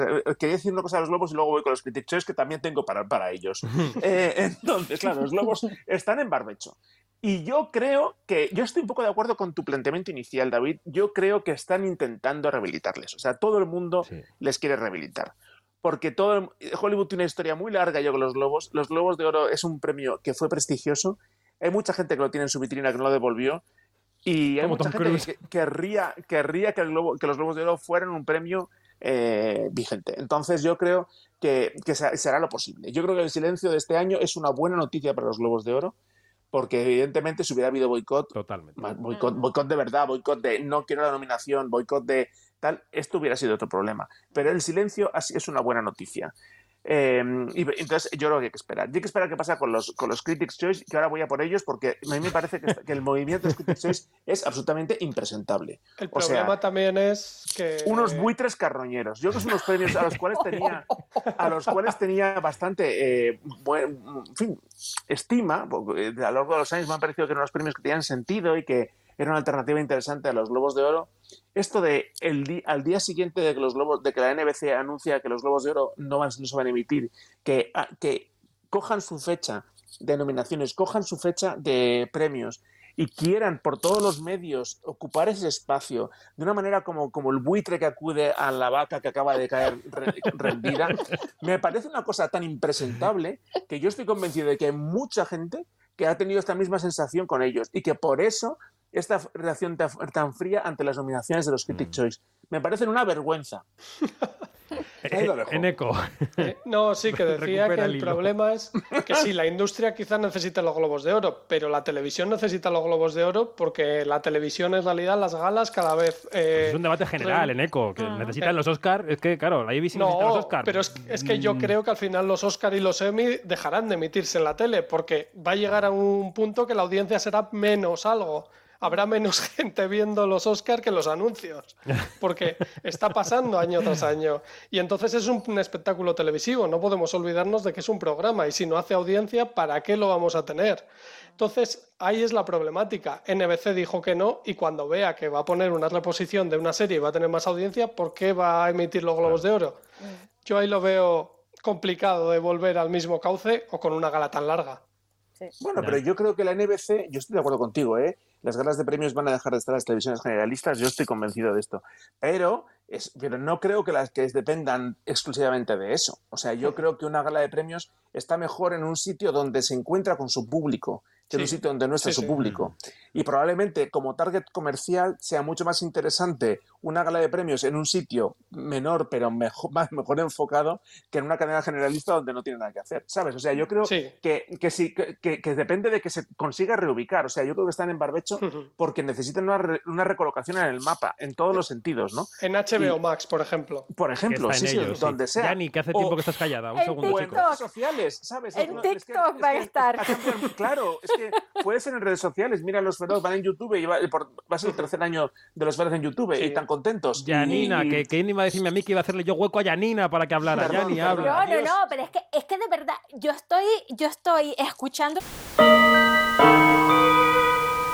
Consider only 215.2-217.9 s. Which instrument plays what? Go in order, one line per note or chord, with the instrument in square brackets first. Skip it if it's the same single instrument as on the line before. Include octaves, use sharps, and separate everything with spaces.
[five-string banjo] A#3 D#5 [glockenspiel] D#6 F#7 [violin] B6
[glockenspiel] G6
[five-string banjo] D#3 A4 F5 [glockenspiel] B5 [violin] C#6
[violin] B4 [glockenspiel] D#6 D7